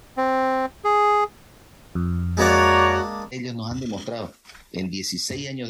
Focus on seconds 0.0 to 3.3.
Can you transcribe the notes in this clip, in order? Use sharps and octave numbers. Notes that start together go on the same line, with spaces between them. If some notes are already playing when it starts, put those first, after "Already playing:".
C4
G#4
F2
G#3 A#3 D4 F#4 C#5 D5 A#5